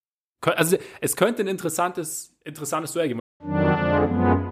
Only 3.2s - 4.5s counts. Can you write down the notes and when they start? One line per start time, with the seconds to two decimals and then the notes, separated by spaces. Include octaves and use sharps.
3.43 F2 D#3 F#3 D4
3.73 F2 D3 F3 G#3
4.05 F#2 F3 G#3 B3